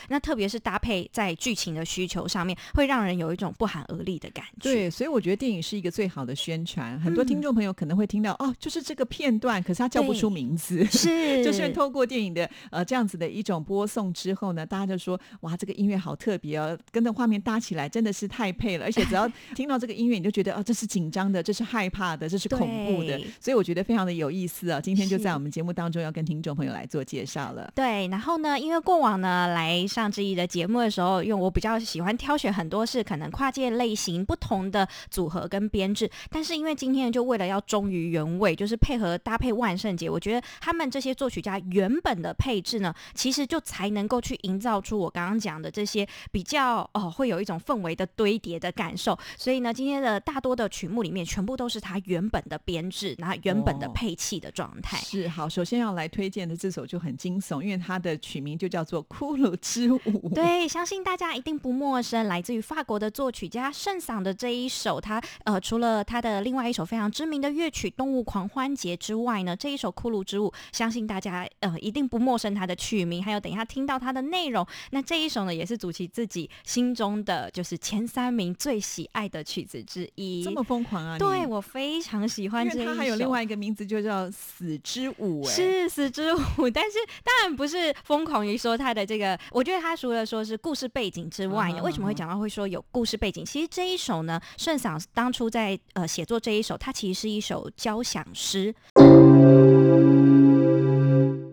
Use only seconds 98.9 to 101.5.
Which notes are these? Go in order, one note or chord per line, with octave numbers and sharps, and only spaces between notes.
C#3 C#4 E4 G4 C5